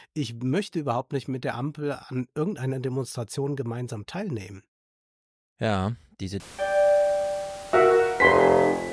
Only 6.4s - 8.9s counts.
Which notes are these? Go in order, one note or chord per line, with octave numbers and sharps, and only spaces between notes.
D5 G5
F#4 A#4 E5 F#5
F1 B4 G#5 C6 B6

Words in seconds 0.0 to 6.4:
Ich möchte überhaupt nicht mit der Ampel an irgendeiner Demonstration gemeinsam teilnehmen. Ja, diese